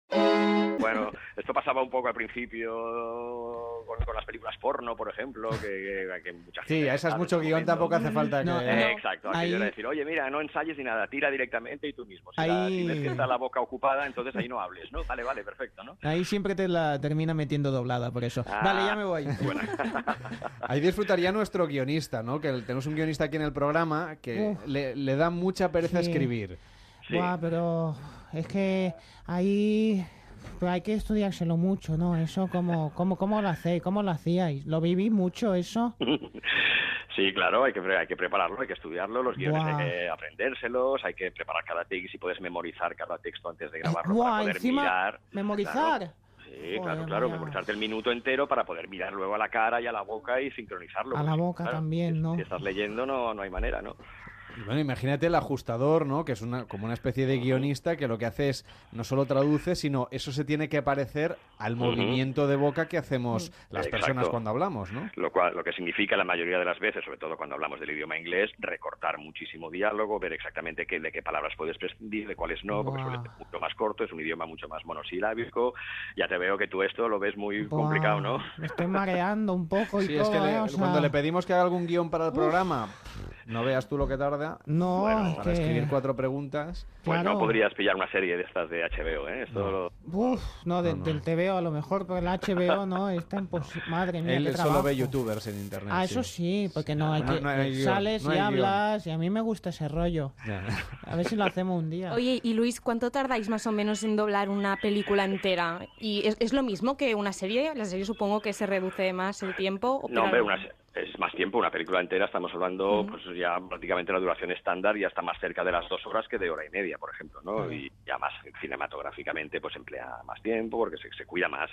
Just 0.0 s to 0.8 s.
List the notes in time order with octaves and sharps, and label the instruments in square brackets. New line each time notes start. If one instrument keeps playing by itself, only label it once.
[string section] G#3 E4 G#4 [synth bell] C#5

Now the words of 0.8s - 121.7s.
Bueno, esto pasaba un poco al principio con, con las películas porno, por ejemplo, que, que- que mucha gente... Sí, a esas mucho guion tampoco hace falta que... Eh, Exacto, aquello ahí- era decir, oye, mira, no ensayes ni nada, tira directamente y tú mismo. Si, Ahí- la- si ves que está la boca ocupada, entonces ahí no hables, ¿no? Vale, vale, perfecto, ¿no? Ahí siempre te la termina metiendo doblada, por eso. Ah, Vale, ya me voy. Ahí disfrutaría nuestro guionista, ¿no? Que tenemos un guionista aquí en el programa que le, le da mucha pereza Sí. escribir. Buah, pero es que ahí pero hay que estudiárselo mucho, ¿no? Eso, ¿cómo, cómo, cómo lo hacéis? ¿Cómo lo hacíais? ¿Lo viví mucho eso? Sí, claro, hay que, hay que prepararlo, hay que estudiarlo, los guiones Buah. hay que aprendérselos, hay que preparar cada texto, si puedes memorizar cada texto antes de grabarlo Buah, para poder encima, mirar. memorizar. Claro. Sí, Joder, claro, claro, memorizarte el minuto entero para poder mirar luego a la cara y a la boca y sincronizarlo. A la boca claro, también, ¿no? Si estás leyendo no, no hay manera, ¿no? Y bueno, imagínate el ajustador, ¿no? Que es una, como una especie de guionista que lo que hace es no solo traduce, sino eso se tiene que parecer al Ujú. movimiento de boca que hacemos las Exacto. personas cuando hablamos, ¿no? Lo cual, lo que significa la mayoría de las veces, sobre todo cuando hablamos del idioma inglés, recortar muchísimo diálogo, ver exactamente qué, de qué palabras puedes prescindir, de cuáles no, porque suele ser mucho más corto, es un idioma mucho más monosilábico. Ya te veo que tú esto lo ves muy Buah, complicado, ¿no? Me estoy mareando un poco y Sí, todo, es que le-. O sea, cuando le pedimos que haga algún guion para el programa, pff, no veas tú lo que tarda. No, Bueno, es para que- escribir cuatro preguntas. Pues Claro. no podrías pillar una serie de estas de HBO, ¿eh? Esto lo- Uf, no, de- del TVO a lo mejor, pero el HBO no, está imposible. Madre mía, Él qué solo trabajo. ve youtubers en internet. Ah, eso sí, porque no hay No, que... no hay sales no y guion. hablas y a mí me gusta ese rollo. A ver si lo hacemos un día. Oye, y Luis, ¿cuánto tardáis más o menos en doblar una película entera? ¿Y es, es lo mismo que una serie? La serie supongo que se reduce más el tiempo. No, hombre, una es más tiempo, una película entera, estamos hablando, pues ya prácticamente la duración estándar ya está más cerca de las dos horas que de hora y media, por ejemplo, ¿no? Y ya más cinematográficamente pues emplea más tiempo porque se, se cuida más.